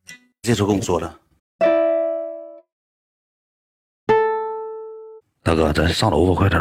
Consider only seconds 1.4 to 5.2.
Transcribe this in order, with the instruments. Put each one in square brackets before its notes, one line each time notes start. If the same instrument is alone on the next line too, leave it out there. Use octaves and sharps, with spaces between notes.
[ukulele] E4 D5 E5
[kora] A4